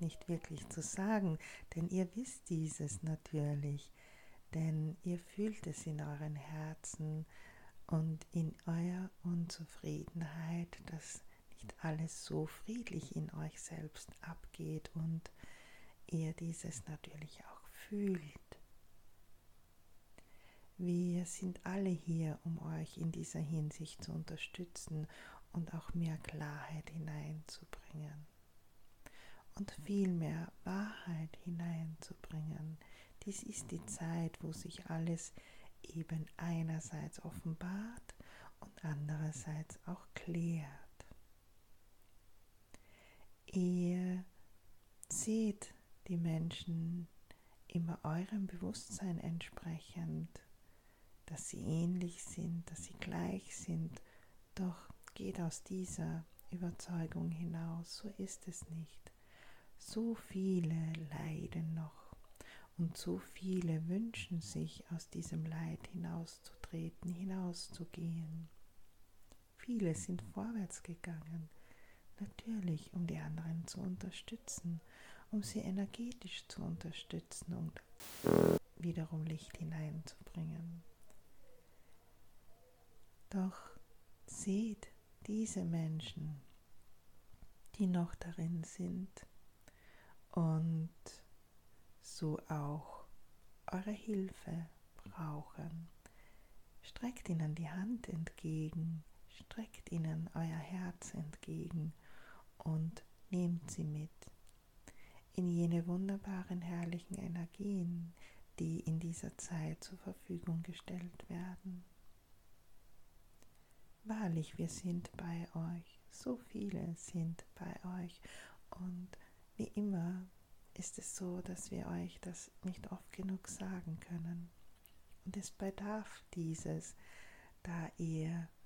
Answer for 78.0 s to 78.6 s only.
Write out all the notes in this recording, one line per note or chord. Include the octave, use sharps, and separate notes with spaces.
E1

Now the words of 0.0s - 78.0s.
nicht wirklich zu sagen, denn ihr wisst dieses natürlich, denn ihr fühlt es in euren Herzen, und in eurer Unzufriedenheit, dass nicht alles so friedlich in euch selbst abgeht und ihr dieses natürlich auch fühlt. Wir sind alle hier, um euch in dieser Hinsicht zu unterstützen und auch mehr Klarheit hineinzubringen und viel mehr Wahrheit hineinzubringen. Dies ist die Zeit, wo sich alles eben einerseits offenbart und andererseits auch klärt. Ihr seht die Menschen immer eurem Bewusstsein entsprechend, dass sie ähnlich sind, dass sie gleich sind, doch geht aus dieser Überzeugung hinaus, so ist es nicht. So viele leiden noch und so viele wünschen sich, aus diesem Leid hinauszutreten, hinauszugehen. Viele sind vorwärts gegangen, natürlich um die anderen zu unterstützen, um sie energetisch zu unterstützen und